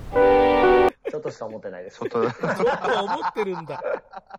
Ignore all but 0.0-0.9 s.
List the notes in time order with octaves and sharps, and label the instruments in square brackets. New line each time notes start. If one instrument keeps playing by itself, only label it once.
[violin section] B3 D4 G4 A#4 [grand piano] B4
[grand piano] F#4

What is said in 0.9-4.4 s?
ちょっとしか思ってないです。ちょっと、ちょっとは思ってるんだ。